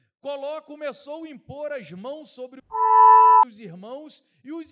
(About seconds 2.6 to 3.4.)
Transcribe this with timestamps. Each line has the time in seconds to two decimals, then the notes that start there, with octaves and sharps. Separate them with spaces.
2.72 A4 A5 B5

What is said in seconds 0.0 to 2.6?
coloca, começou a impor as mãos sobre